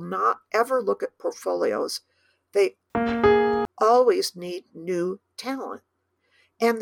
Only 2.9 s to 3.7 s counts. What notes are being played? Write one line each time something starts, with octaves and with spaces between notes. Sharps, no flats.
A#3
G#4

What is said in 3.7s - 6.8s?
always need new talent. And